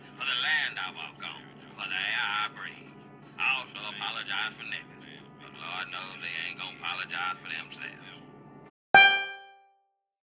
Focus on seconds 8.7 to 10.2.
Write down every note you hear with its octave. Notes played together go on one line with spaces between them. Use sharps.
G5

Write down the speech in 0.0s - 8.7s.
for the land I walk on, for the air I breathe. I also apologize for niggas, but Lord knows they ain't gonna apologize for themselves.